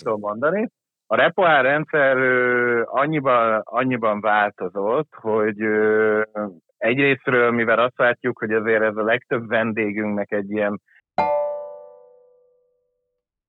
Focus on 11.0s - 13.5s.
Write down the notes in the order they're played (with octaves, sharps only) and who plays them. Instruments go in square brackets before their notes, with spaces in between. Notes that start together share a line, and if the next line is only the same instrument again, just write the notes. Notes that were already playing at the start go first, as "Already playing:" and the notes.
[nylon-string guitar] B4 C5 D5 [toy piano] F#5 A5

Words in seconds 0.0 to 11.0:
tudom mondani. A repoár rendszer annyiban, annyiban változott, hogy egyrésztről, mivel azt látjuk, hogy azért ez a legtöbb vendégünknek egy ilyen